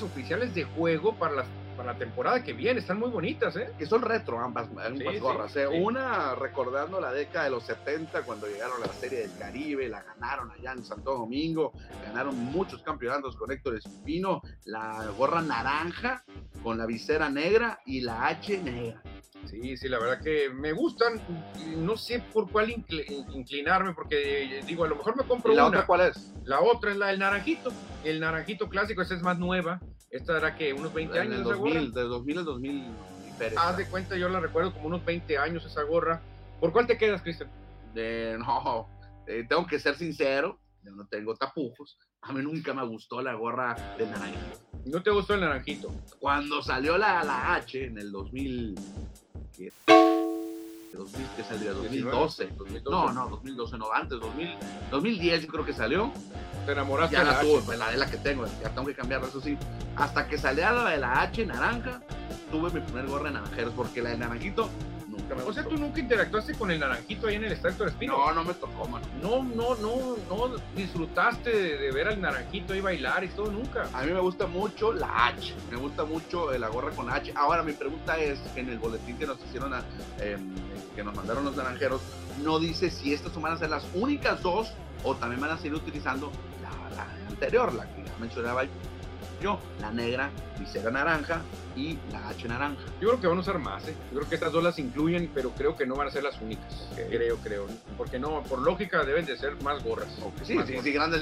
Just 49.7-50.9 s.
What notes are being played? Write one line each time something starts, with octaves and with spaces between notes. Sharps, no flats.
E4 A4 E5 F#5 C#6